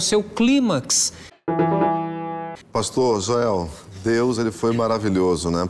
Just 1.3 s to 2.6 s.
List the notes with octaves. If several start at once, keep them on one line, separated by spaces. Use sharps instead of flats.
E3
E3
G3
E3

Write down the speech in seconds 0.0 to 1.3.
seu clímax.